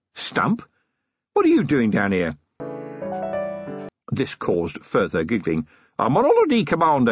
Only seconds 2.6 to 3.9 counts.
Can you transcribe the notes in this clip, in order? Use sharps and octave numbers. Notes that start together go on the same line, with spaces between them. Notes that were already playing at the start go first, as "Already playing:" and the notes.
Already playing: C#3 E3 A3 D4 B4
G2 E3 G3 C#5
F#5
E5
D5
D3 G3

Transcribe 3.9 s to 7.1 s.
This caused further giggling. I'm on holiday, Commander.